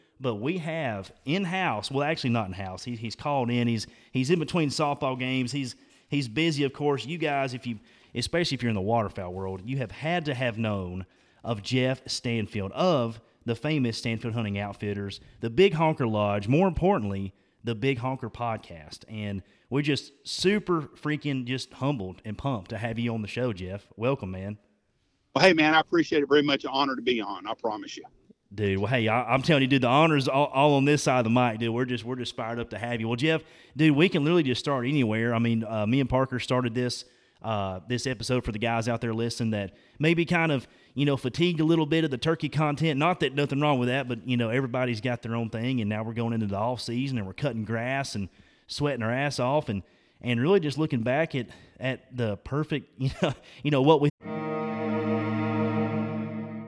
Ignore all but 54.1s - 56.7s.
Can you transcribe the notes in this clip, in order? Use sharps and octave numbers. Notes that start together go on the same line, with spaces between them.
A2 D#3